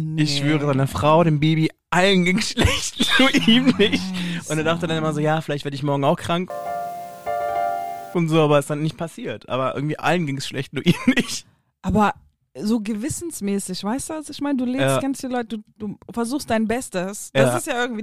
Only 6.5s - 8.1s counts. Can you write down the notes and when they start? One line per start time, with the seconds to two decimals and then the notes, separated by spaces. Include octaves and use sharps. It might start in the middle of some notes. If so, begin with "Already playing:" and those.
Already playing: C5 D5 F5
6.66 D5 F5
7.26 D5 F5
7.40 D5 F5
7.48 G5
7.55 D5 F5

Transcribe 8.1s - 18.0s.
und so, aber ist dann nicht passiert. Aber irgendwie allen ging es schlecht, nur ihm nicht. Aber so gewissensmäßig, weißt du, was ich meine? Du lebst Ja. ganz viele Leute, du, du versuchst dein Bestes. Das Ja. ist ja irgendwie,